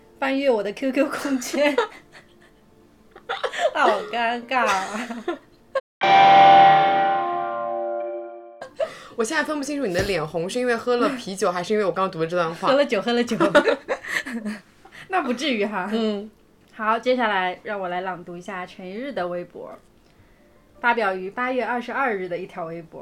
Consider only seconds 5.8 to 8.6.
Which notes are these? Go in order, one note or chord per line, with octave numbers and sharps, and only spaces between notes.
F4 D5 G5